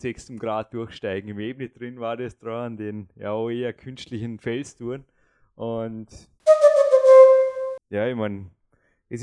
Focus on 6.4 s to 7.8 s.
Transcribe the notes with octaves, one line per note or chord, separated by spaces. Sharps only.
D#5
D5
C#5
C5
C5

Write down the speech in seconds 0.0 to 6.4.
sechstem Grad durchsteigen. Im Ebene drin war das dran, den ja eher künstlichen Felstouren. Und